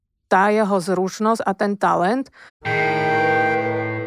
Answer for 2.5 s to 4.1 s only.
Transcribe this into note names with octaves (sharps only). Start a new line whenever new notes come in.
A2 D#3 G#4 G5
B4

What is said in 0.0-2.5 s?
tá jeho zručnosť a ten talent,